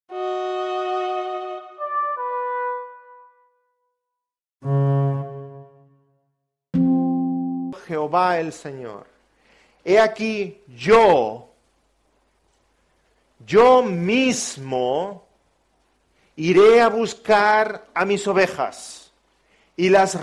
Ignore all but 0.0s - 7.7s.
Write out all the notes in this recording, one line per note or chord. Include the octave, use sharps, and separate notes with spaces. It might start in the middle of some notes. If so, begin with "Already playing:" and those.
F#4 D#5
D5
B4
C#3
F3 C4